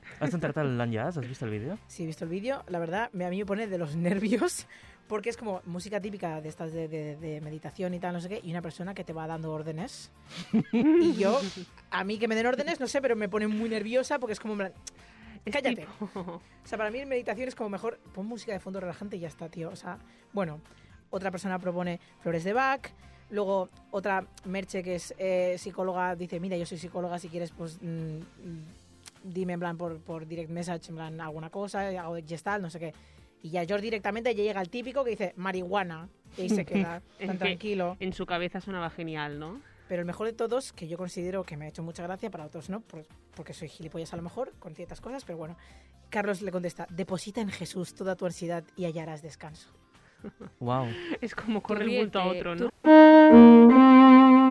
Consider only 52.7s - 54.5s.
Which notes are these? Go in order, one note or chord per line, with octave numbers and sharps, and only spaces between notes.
D#4
A#3
C4